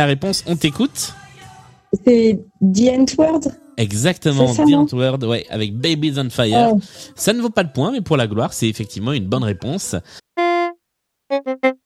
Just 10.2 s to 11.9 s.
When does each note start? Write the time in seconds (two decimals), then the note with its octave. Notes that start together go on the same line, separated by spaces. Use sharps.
10.37 F4
11.31 C#4
11.46 C4
11.63 C4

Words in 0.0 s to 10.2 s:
la réponse, on t'écoute. C'est The Antword Exactement, non Antwoord, ouais, avec Babies on Fire. Oh. Ça ne vaut pas le point, mais pour la gloire, c'est effectivement une bonne réponse